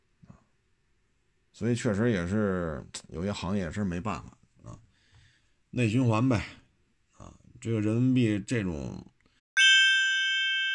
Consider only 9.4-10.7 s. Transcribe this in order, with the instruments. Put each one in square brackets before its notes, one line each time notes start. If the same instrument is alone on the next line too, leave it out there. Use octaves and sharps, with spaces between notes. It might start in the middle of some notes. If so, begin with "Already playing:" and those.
[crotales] G6 C#7 E7 F#7 G7